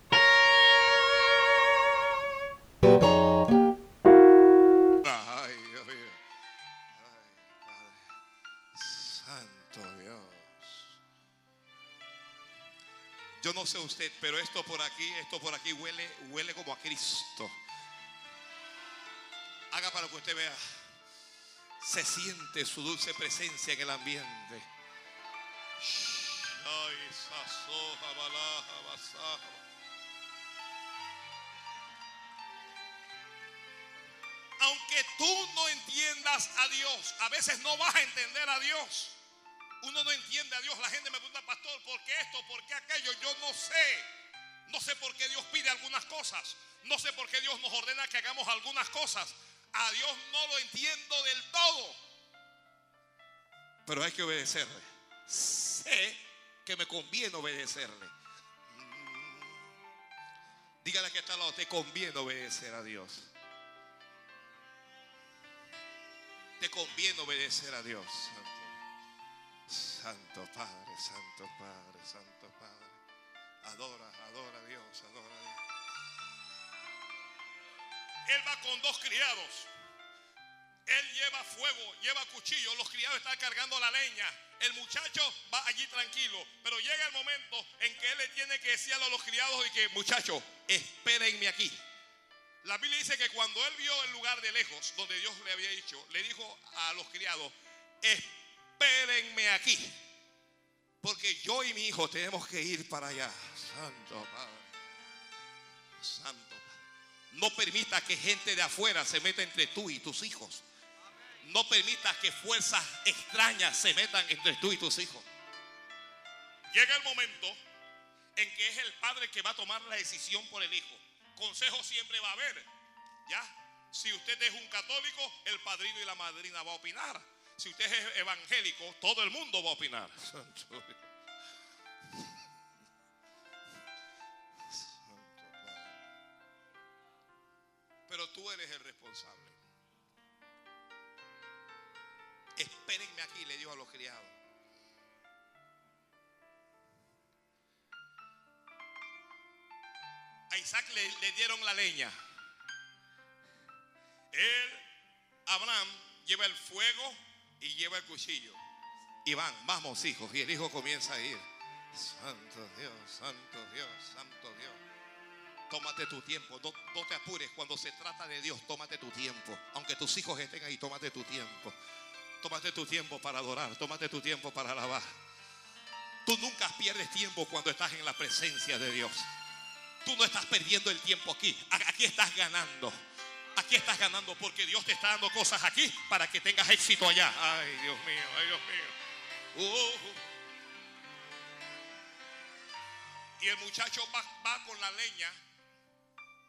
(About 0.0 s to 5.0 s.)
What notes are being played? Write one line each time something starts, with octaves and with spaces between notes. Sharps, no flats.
A#4 C#5
A#2 F#3 F#4 G4 B4
F2 D#4 G#4 C#5 A5 A#5
A#3 G4
E4 F#4 A#4 F5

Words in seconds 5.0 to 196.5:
Ay, Dios mío. Ay, Padre. Santo Dios. Yo no sé usted, pero esto por aquí, esto por aquí huele, huele como a Cristo. Haga para que usted vea. Se siente su dulce presencia en el ambiente. Aunque tú no entiendas a Dios, a veces no vas a entender a Dios. Uno no entiende a Dios. La gente me pregunta, pastor, ¿por qué esto? ¿Por qué aquello? Yo no sé. No sé por qué Dios pide algunas cosas. No sé por qué Dios nos ordena que hagamos algunas cosas. A Dios no lo entiendo del todo. Pero hay que obedecerle. Sé que me conviene obedecerle. Mm. Dígale que está al lado, te conviene obedecer a Dios. Te conviene obedecer a Dios. Santo. Padre, Santo Padre, Santo Padre. Adora, adora a Dios, adora a Dios. Él va con dos criados. Él lleva fuego, lleva cuchillo. Los criados están cargando la leña. El muchacho va allí tranquilo. Pero llega el momento en que él le tiene que decir a los criados y que, muchachos, espérenme aquí. La Biblia dice que cuando él vio el lugar de lejos, donde Dios le había dicho, le dijo a los criados, espérenme aquí. Porque yo y mi hijo tenemos que ir para allá. Santo Padre. Santo Padre. No permita que gente de afuera se meta entre tú y tus hijos. No permita que fuerzas extrañas se metan entre tú y tus hijos. Llega el momento en que es el padre que va a tomar la decisión por el hijo. Consejo siempre va a haber. ¿Ya? Si usted es un católico, el padrino y la madrina va a opinar. Si usted es evangélico, todo el mundo va a opinar. Pero tú eres el responsable. Espérenme aquí, le dijo a los criados. A Isaac le, le dieron la leña. Él, Abraham, lleva el fuego y lleva el cuchillo. Y van, vamos hijos. Y el hijo comienza a ir. Santo Dios, Santo Dios, Santo Dios. Tómate tu tiempo, no, no te apures. Cuando se trata de Dios, tómate tu tiempo. Aunque tus hijos estén ahí, tómate tu tiempo. Tómate tu tiempo para adorar, tómate tu tiempo para alabar. Tú nunca pierdes tiempo cuando estás en la presencia de Dios. Tú no estás perdiendo el tiempo aquí. Aquí estás ganando. Aquí estás ganando porque Dios te está dando cosas aquí para que tengas éxito allá. Ay, Dios mío, ay, Dios mío. Uh, Y el muchacho va, con la leña.